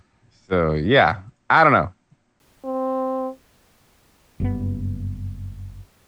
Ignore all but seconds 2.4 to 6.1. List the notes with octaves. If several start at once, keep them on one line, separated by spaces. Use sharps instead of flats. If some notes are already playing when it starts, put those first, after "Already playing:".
C4
F#1 G2 C#3 B3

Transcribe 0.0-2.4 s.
So yeah, I don't know